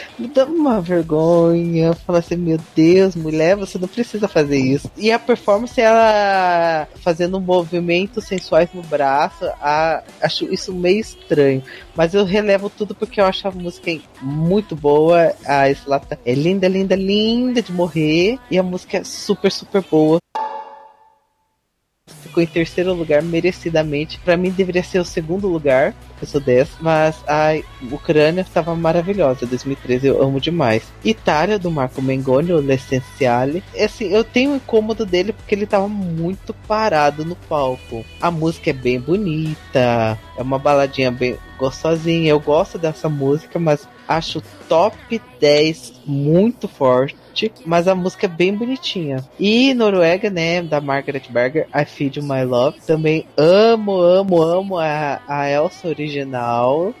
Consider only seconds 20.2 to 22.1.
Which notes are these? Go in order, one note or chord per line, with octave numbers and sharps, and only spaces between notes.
C#5 A5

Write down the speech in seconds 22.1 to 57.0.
Ficou em terceiro lugar, merecidamente. Pra mim deveria ser o segundo lugar. Eu sou dessa. Mas a Ucrânia estava maravilhosa. 2013 eu amo demais. Itália, do Marco Mengoni, o L'Essenziale. Assim, eu tenho um incômodo dele porque ele tava muito parado no palco. A música é bem bonita. É uma baladinha bem gostosinha. Eu gosto dessa música, mas acho top 10 muito forte. Mas a música é bem bonitinha. E Noruega, né, da Margaret Berger, I Feed My Love. Também amo, amo, amo a, a Elsa original.